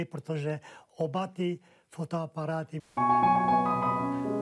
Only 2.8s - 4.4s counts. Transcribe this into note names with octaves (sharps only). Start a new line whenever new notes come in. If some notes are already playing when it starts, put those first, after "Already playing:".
B2 G#5 C#6
G#5 C#6
F#3 G#5 C#6
G#5 C#6
B3 G#5 C#6
B5 D#6
B2
B5 D#6
C#4
G#3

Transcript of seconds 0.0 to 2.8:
protože oba ty fotoaparáty